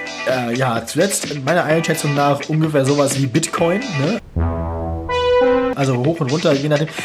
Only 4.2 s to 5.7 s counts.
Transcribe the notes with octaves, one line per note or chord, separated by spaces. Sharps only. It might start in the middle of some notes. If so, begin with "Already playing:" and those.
E2
B4
C4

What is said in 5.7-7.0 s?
also hoch und runter, je nachdem.